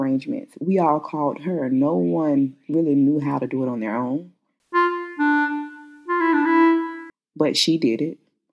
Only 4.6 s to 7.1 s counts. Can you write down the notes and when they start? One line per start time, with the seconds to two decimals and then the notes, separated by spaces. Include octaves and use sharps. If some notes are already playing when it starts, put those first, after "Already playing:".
4.74 F4
5.19 D4
6.08 F4
6.21 E4
6.33 D4
6.46 E4